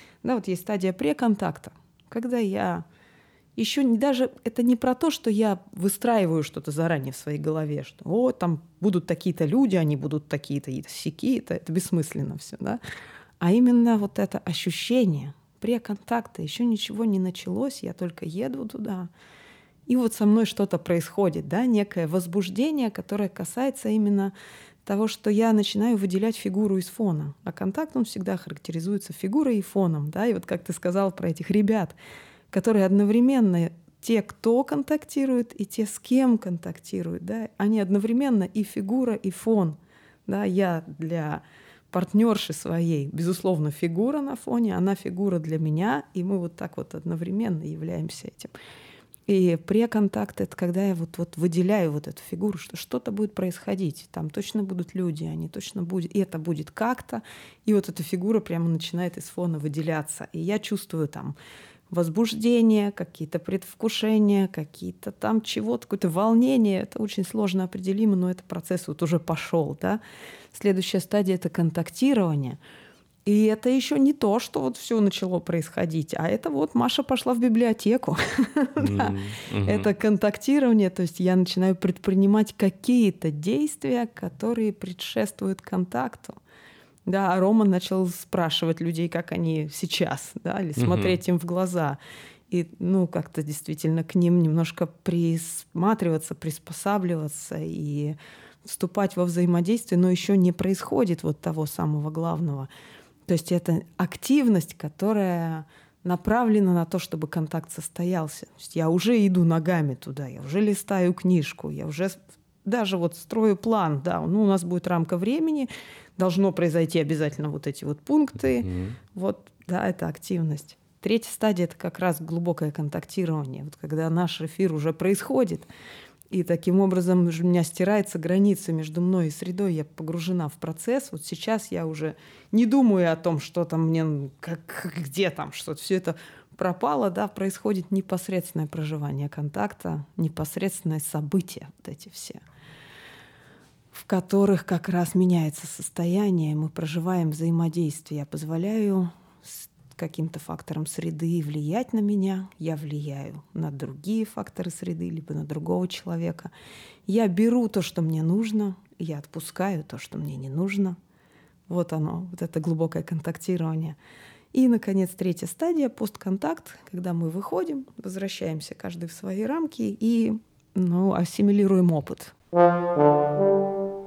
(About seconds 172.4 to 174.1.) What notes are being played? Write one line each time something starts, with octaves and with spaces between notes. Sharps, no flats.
F3
D3
G3